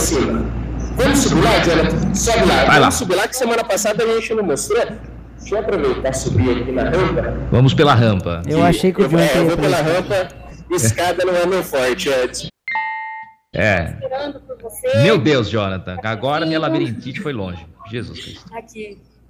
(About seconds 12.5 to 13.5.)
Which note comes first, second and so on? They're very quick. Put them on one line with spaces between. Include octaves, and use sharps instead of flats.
C7 A#6 A5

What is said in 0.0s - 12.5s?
cima. Vamos subir lá, Jonathan? Sobe lá. Vai Vamos lá. subir lá, que semana passada a gente não mostrou. Deixa eu aproveitar e subir aqui na rampa. Vamos pela rampa. Eu achei que o eu, Jonathan é, eu vou pela rampa, escada não é meu forte, Edson.